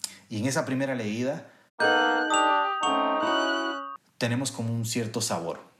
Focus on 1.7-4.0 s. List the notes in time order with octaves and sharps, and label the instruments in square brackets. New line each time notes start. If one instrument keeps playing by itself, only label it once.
[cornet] A#3 [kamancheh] B3 F#6 [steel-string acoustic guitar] D#4 A4 D#5 [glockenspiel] G6
[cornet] D4 [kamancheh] G4 [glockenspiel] D#6 F7
[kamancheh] A3 C4 [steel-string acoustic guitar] C#4 F#5 [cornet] D#4 [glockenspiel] C#6 F7
[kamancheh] C#4 F#6 [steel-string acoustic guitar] E4 F#4